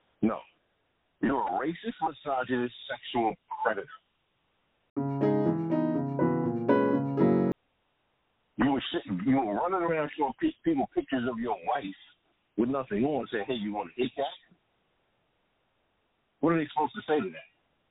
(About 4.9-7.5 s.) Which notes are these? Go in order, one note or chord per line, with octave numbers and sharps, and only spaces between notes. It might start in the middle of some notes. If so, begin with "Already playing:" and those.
C#3
G#3 D#4 G#4
E3
B3 D#4
C#3
E3 B3 F#4 B4
A#2
G#3 C#4 G#4 B4
C#3
F#3 A#3 E4 G#4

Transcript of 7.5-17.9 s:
You were sitting, you were running around showing people pictures of your wife with nothing on, saying, "Hey, you want to hit that?" What are they supposed to say to that?